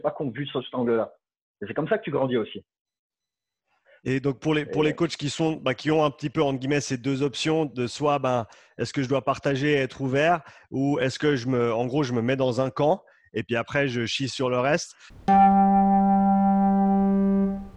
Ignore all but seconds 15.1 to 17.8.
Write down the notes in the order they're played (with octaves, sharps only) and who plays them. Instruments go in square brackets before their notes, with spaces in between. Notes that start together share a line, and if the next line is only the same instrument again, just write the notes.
[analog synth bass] G3 [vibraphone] G5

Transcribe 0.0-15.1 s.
pas con vu sur cet angle-là. Et c'est comme ça que tu grandis aussi. Et donc pour les pour les coachs qui sont bah, qui ont un petit peu entre guillemets ces deux options de soit ben est-ce que je dois partager et être ouvert ou est-ce que je me en gros je me mets dans un camp et puis après je chie sur le reste.